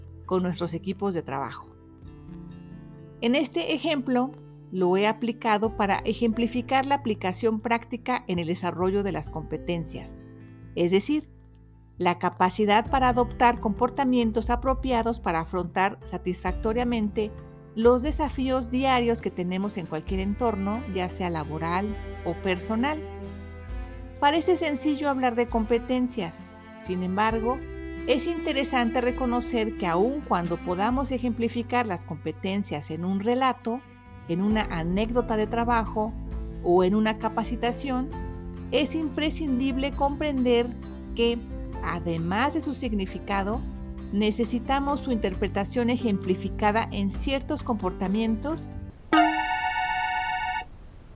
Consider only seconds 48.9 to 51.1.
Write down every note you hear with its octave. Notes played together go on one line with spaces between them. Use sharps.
D#4 F5 F#5 A5 A#5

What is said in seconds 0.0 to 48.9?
con nuestros equipos de trabajo. En este ejemplo, lo he aplicado para ejemplificar la aplicación práctica en el desarrollo de las competencias, es decir, la capacidad para adoptar comportamientos apropiados para afrontar satisfactoriamente los desafíos diarios que tenemos en cualquier entorno, ya sea laboral o personal. Parece sencillo hablar de competencias, sin embargo, es interesante reconocer que aun cuando podamos ejemplificar las competencias en un relato, en una anécdota de trabajo o en una capacitación, es imprescindible comprender que, además de su significado, necesitamos su interpretación ejemplificada en ciertos comportamientos